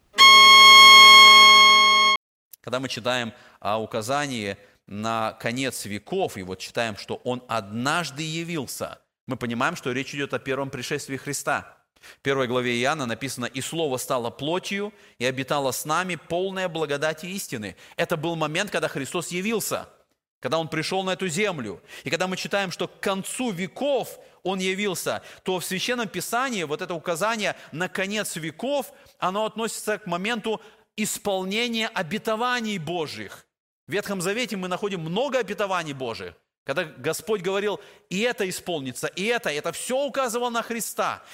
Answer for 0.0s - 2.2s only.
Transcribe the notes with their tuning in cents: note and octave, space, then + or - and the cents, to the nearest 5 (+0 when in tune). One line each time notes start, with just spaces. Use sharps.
G#3 +0 C#6 -35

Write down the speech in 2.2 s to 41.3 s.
Когда мы читаем о указании на конец веков, и вот читаем, что он однажды явился– мы понимаем, что речь идет о первом пришествии Христа. В первой главе Иоанна написано «И Слово стало плотью, и обитало с нами полная благодати истины». Это был момент, когда Христос явился, когда Он пришел на эту землю. И когда мы читаем, что к концу веков Он явился, то в Священном Писании вот это указание на конец веков, оно относится к моменту исполнения обетований Божьих. В Ветхом Завете мы находим много обетований Божьих. Когда Господь говорил, и это исполнится, и это, это все указывало на Христа.